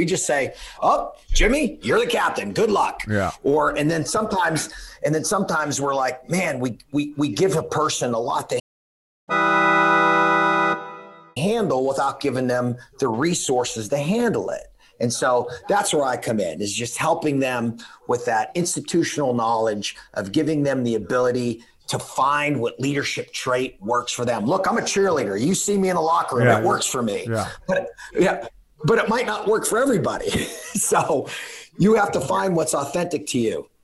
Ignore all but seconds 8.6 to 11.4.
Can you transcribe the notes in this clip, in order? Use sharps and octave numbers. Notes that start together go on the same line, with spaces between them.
E3 G3 B4 E5 D#6